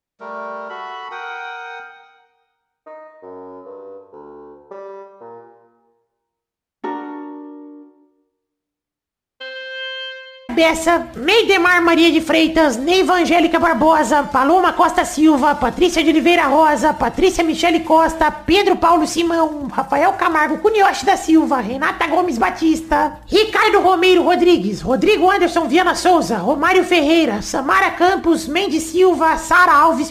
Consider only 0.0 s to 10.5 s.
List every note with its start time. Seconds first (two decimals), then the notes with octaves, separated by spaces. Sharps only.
0.20 G3 A3 A#4
0.69 F#4 A4 B5
1.11 A#4 F#5 G5 D#6
2.86 D#4
3.22 F#2
3.65 G2
4.12 D2
4.71 G3
5.20 A#2
6.84 D4 F#4 A#4
9.41 C5